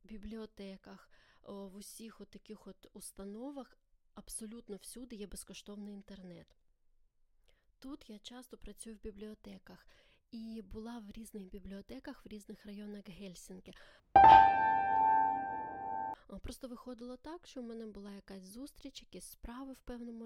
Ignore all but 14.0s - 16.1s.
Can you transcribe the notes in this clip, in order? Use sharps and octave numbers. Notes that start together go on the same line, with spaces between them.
G5
A5
G5